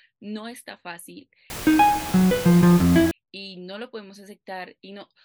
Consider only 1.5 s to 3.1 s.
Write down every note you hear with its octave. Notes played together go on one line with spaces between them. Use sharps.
D#4
G#5
F#3
B4
F3
F3
F2
E4